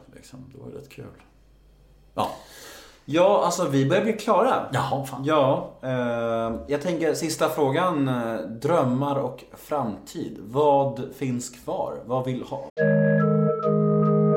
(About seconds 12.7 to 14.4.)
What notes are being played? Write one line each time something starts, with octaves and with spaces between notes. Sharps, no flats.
D#3 G#3 C#5
A4
D#3 G#3 G#4
G#4